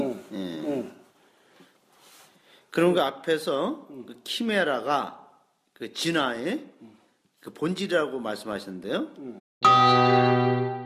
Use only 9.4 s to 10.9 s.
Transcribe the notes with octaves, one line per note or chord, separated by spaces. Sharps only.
B2 G4 D#6